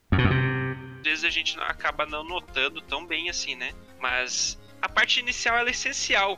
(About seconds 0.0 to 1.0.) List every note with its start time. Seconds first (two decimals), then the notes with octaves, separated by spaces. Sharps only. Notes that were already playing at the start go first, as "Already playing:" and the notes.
0.12 F#2
0.18 B2
0.24 F#2
0.30 C3